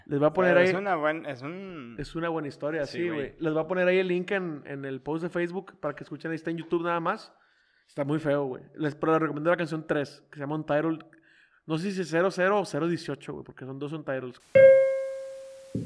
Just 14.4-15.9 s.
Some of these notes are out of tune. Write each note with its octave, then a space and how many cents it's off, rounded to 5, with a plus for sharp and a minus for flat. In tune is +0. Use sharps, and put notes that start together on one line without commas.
C5 +40